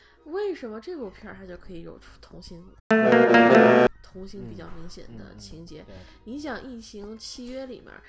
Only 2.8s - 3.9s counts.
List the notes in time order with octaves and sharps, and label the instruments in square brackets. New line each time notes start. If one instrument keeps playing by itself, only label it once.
[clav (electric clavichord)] A3
[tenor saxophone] B2
[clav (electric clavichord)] A#3
[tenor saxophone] A#2
[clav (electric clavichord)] A#3
[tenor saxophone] C3
[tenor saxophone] B2 [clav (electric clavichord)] A3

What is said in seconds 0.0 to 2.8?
为什么这部片儿它就可以有出同性